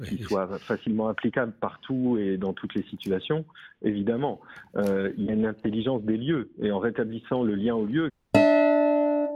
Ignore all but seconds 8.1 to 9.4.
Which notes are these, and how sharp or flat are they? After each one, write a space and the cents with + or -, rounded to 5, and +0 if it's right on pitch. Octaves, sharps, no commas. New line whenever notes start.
D4 +0 E5 -35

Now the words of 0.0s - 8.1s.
qui soit facilement applicable partout et dans toutes les situations. Évidemment, euh, il y a une intelligence des lieux et en rétablissant le lien au lieu,